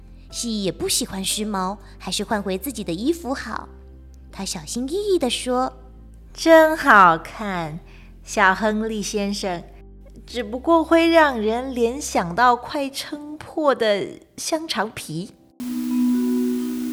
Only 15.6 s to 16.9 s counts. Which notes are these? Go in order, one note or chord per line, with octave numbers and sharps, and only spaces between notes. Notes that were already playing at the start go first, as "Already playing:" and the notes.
Already playing: B3
D#4
B3
F#4
B3
D#4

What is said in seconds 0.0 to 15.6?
蜥蜴也不喜欢时髦，还是换回自己的衣服好。他小心翼翼地说：“真好看，小亨利先生。只不过会让人联想到快撑破的香肠皮。